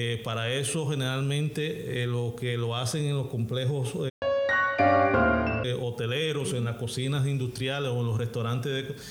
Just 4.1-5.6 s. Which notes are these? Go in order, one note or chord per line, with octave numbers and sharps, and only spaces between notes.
C#5
C#6 F#6 A#6
G2 C#4 G4 D5 F5 D7
D#2 A2 C5 F6
E7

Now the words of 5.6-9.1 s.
hoteleros, en las cocinas industriales o en los restaurantes